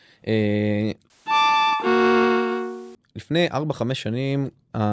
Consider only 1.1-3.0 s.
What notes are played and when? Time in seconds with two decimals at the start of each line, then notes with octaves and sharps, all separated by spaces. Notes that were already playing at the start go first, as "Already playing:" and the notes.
1.29 A5 D6
1.82 A#3 F#4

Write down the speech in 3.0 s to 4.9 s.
לפני 4-5 שנים אה,